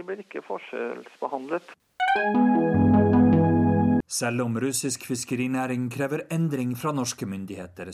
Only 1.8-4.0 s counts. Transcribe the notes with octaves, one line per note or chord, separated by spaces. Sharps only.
F#5
G5
G#3 G#5
B3
E3
G2
G#3
B3
E3